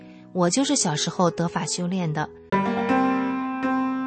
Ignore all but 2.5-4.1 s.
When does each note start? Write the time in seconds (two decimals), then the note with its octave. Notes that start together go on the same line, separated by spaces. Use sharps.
2.52 G3
2.66 A#3
2.77 A#3
2.89 C4
3.63 C4